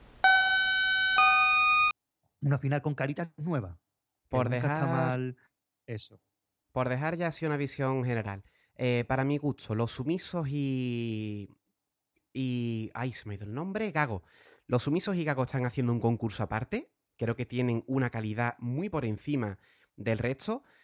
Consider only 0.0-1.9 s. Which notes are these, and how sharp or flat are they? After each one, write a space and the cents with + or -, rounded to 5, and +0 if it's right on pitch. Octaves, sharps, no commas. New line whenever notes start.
F#5 +45
D#6 -15